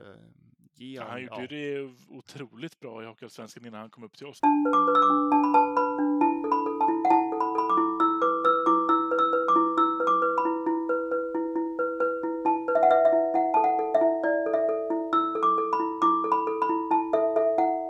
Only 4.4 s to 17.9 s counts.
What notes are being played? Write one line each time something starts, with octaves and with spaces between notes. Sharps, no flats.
D4 A5
B4
D6
B4
E6
D6
D4
D4 A5
B5
B4 A5
B4 B5
D4
E4 A5
A4
B5
A4
A5
E4
F#5
E4 A5
A4
B5
A4 B5
D6
E4
E4 E6
B4 D6
B4 E6
E4 D6
E4 E6
B4
E6
B4
D6
E4
E4 E6
B4
D6
B4
B5
E4
E4
B4
B4
E4
E4
B4
B4
E4
E4 A5
B4
E5
F#5
B4 E5
E5
E4
E4 F#5
A4 A5
F#5
A4
E5
E4
E4 D5
A4
E5
A4
E4
E4 E6
A4
D6
A4
B5
E4
E4 D6
A4
B5
A4
B5
E4
E4 A5
A4 E5
A4 E5
E4 F#5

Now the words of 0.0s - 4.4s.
eh, ge han, han gjorde ja. ju det otroligt bra i Hockeyallsvenskan innan han kom upp till oss.